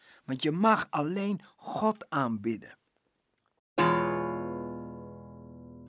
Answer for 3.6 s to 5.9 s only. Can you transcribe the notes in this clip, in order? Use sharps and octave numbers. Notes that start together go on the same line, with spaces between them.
E2 B2 G#3 F4 C#5